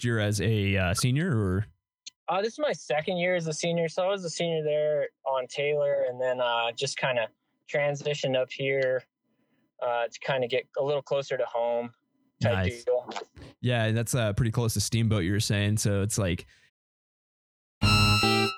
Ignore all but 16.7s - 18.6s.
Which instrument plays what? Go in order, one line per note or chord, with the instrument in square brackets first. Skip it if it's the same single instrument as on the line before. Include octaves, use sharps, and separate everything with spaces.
[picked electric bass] F#1 [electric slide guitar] G#2 [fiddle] E6 F6
[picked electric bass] A2 [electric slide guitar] G4